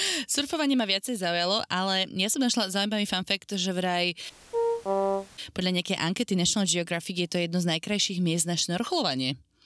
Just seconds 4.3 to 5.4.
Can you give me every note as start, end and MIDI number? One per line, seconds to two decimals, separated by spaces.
4.54 4.75 70
4.86 5.17 55